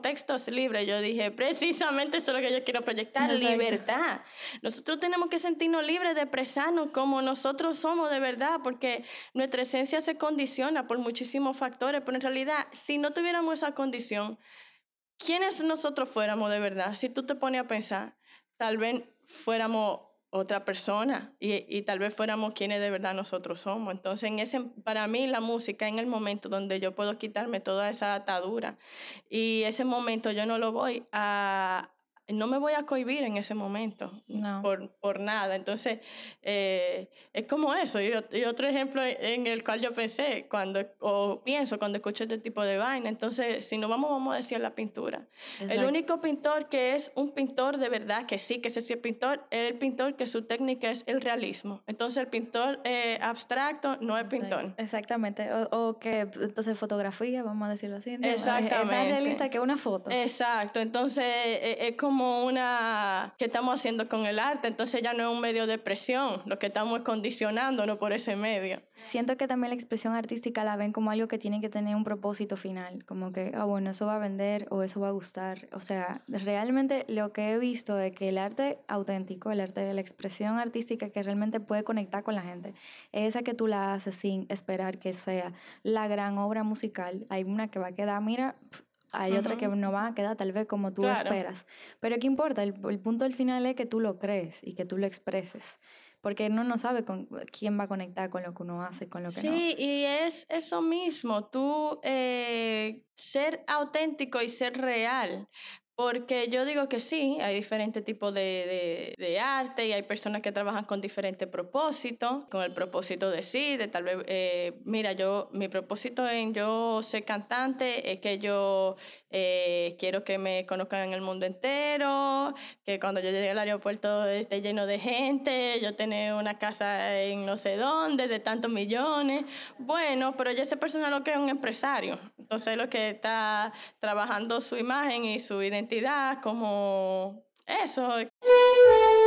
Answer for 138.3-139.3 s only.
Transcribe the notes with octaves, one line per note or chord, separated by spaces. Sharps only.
B4
A4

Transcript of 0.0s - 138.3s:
textos libres, yo dije, precisamente eso es lo que yo quiero proyectar, libertad. Nosotros tenemos que sentirnos libres de expresarnos como nosotros somos de verdad, porque nuestra esencia se condiciona por muchísimos factores, pero en realidad, si no tuviéramos esa condición, ¿quiénes nosotros fuéramos de verdad? Si tú te pones a pensar, tal vez fuéramos otra persona y, y, tal vez fuéramos quienes de verdad nosotros somos. Entonces, en ese, para mí la música en el momento donde yo puedo quitarme toda esa atadura y ese momento yo no lo voy a, no me voy a cohibir en ese momento por, por, nada. Entonces, eh, es como eso. Y, otro ejemplo en el cual yo pensé, cuando, o pienso cuando escucho este tipo de vaina. Entonces, si no vamos, vamos a decir la pintura. El único pintor que es un pintor de verdad, que sí, que ese sí es pintor, es el pintor que su técnica es el realismo. Entonces, el pintor eh, abstracto no es pintor. Exactamente. O, que, entonces, fotografía, vamos a decirlo así. Exactamente. Es más realista que una foto. Exacto. Entonces, e, es como una que estamos haciendo con el arte, entonces ya no es un medio de presión, lo que estamos es condicionándonos por ese medio. Siento que también la expresión artística la ven como algo que tiene que tener un propósito final, como que, ah, bueno, eso va a vender o eso va a gustar. O sea, realmente lo que he visto es que el arte auténtico, el arte de la expresión artística que realmente puede conectar con la gente, es esa que tú la haces sin esperar que sea la gran obra musical. Hay una que va a quedar, mira, hay otra que no va a quedar tal vez como tú esperas. Pero ¿qué importa? El, punto del final es que tú lo crees y que tú lo expreses. Porque uno no sabe con quién va a conectar con lo que uno hace, con lo que no. Sí, y es eso mismo, tú eh, ser auténtico y ser real. Porque yo digo que sí, hay diferentes tipos de, arte y hay personas que trabajan con diferentes propósitos, con el propósito de sí, de tal vez, eh, mira, yo, mi propósito en yo ser cantante es que yo eh, quiero que me conozcan en el mundo entero, que cuando yo llegue al aeropuerto esté lleno de gente, yo tener una casa en no sé dónde, de tantos millones. Bueno, pero ya esa persona lo que es un empresario, entonces lo que está trabajando su imagen y su identidad como eso,